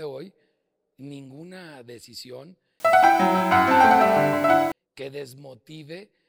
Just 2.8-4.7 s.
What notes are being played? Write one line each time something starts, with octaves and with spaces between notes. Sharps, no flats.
E5
F#5
E4 G5
F#3
E4
F#2 F#5
C4 A5
A3 G5
F#5
G3 E5
D3
D3
E5
E4 F#5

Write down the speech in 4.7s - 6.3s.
que desmotive